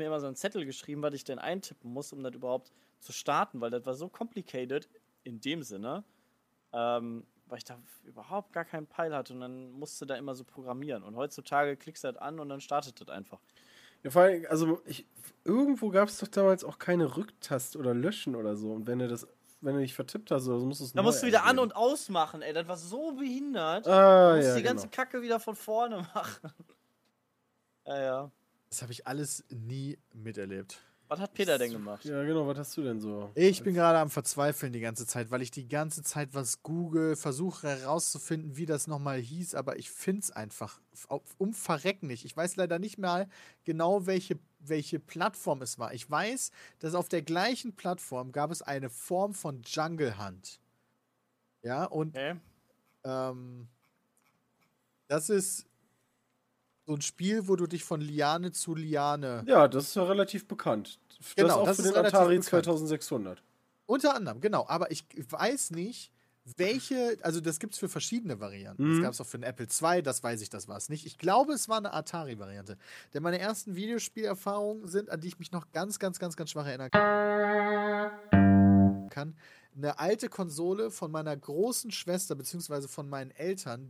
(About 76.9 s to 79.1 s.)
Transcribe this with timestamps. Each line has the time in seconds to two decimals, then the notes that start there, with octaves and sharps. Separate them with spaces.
76.94 G#3
78.33 G2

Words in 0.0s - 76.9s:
mir immer so einen Zettel geschrieben, was ich denn eintippen muss, um das überhaupt zu starten, weil das war so complicated in dem Sinne, ähm, weil ich da überhaupt gar keinen Peil hatte und dann musste da immer so programmieren. Und heutzutage klickst du das an und dann startet das einfach. Ja, vor allem, also ich, irgendwo gab es doch damals auch keine Rücktast oder Löschen oder so. Und wenn du das, wenn du dich vertippt hast, oder so, musst du es Da musst du wieder an eingeben. und ausmachen, ey. Das war so behindert. Ah, du musst ja, die ganze genau. Kacke wieder von vorne machen. ja, ja. Das habe ich alles nie miterlebt. Was hat Peter denn gemacht? Ja, genau, was hast du denn so? Ich bin gerade am Verzweifeln die ganze Zeit, weil ich die ganze Zeit was google, versuche herauszufinden, wie das nochmal hieß, aber ich finde es einfach um Verrecken nicht. Ich weiß leider nicht mehr genau, welche, welche Plattform es war. Ich weiß, dass auf der gleichen Plattform gab es eine Form von Jungle Hunt. Ja, und Okay. ähm, das ist so ein Spiel, wo du dich von Liane zu Liane Ja, das ist ja relativ bekannt. Das Genau, ist auch das für ist den Atari bekannt. 2600. Unter anderem, genau. Aber ich weiß nicht, welche, also das gibt es für verschiedene Varianten. Das Mhm. gab es auch für den Apple II, das weiß ich, das war es nicht. Ich glaube, es war eine Atari-Variante. Denn meine ersten Videospielerfahrungen sind, an die ich mich noch ganz, ganz, ganz, ganz schwach erinnern